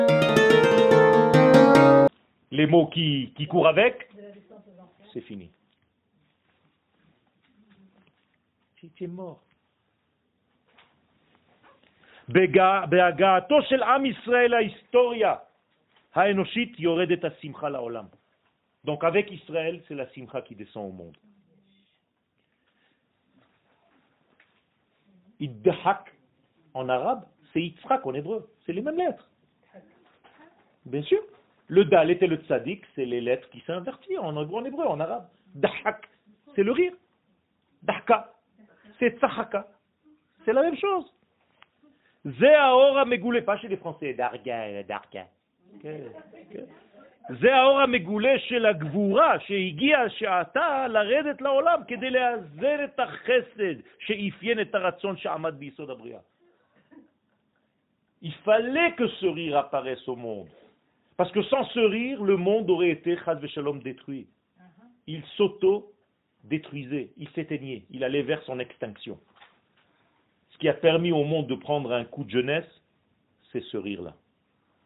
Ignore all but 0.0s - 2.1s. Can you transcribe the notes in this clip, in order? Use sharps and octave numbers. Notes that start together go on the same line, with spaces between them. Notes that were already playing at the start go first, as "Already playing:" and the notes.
Already playing: A#3 A#4 C#5
D#3 F5
D#5
A3
A4
D#3 A#4
C5
A3
A#4
D#3 A4
A#3
D#3 C4
A#3 C#4
C#3 D#4